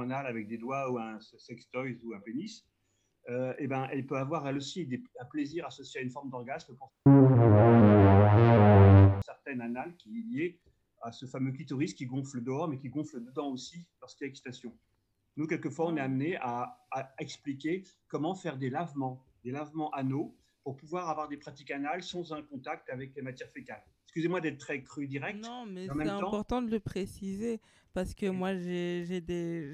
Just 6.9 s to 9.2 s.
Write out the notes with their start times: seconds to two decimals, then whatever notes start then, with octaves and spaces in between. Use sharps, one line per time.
7.06 C#3
7.20 C3
7.35 A#2
7.48 G#2
7.62 A#2
7.81 G#2
8.00 G2
8.19 G#2
8.37 A#2
8.57 G#2
8.75 G2